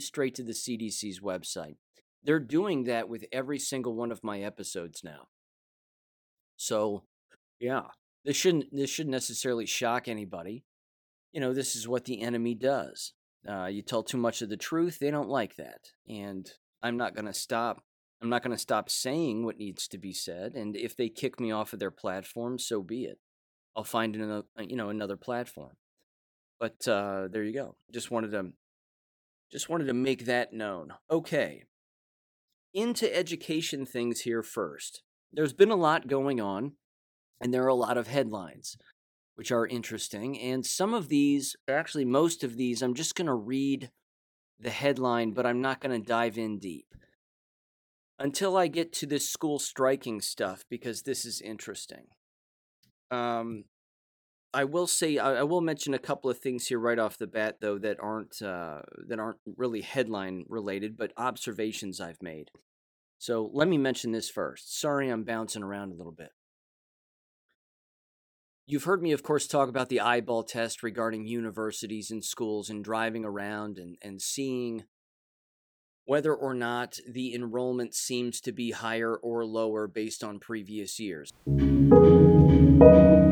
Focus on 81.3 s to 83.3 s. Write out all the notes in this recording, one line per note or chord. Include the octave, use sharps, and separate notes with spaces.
C#2
C#3
C#3
F2 G#4 B4
D#3
D#3
D#2
C#3
C#3
F#2 B4 D#5
D#3
D#3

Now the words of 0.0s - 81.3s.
Straight to the CDC's website. They're doing that with every single one of my episodes now. So, yeah, this shouldn't this shouldn't necessarily shock anybody. You know, this is what the enemy does. Uh, you tell too much of the truth, they don't like that, and I'm not going to stop. I'm not going to stop saying what needs to be said, and if they kick me off of their platform, so be it. I'll find another, you know, another platform. But uh, there you go. Just wanted to just wanted to make that known. Okay. Into education things here first. There's been a lot going on, and there are a lot of headlines, which are interesting. And some of these, actually, most of these, I'm just going to read the headline, but I'm not going to dive in deep until I get to this school striking stuff because this is interesting. Um, I will say I, will mention a couple of things here right off the bat, though that aren't uh, that aren't really headline related, but observations I've made. So let me mention this first. Sorry, I'm bouncing around a little bit. You've heard me, of course, talk about the eyeball test regarding universities and schools and driving around and, and seeing whether or not the enrollment seems to be higher or lower based on previous years.